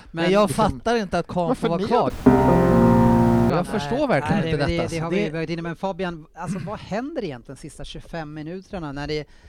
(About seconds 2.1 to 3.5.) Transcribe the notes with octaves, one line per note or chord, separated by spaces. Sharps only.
C2
F3
A#2